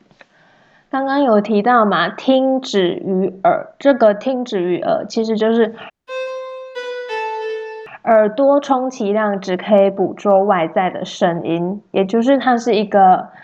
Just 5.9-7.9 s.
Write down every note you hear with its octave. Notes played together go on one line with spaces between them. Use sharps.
C5
B4
A4
A4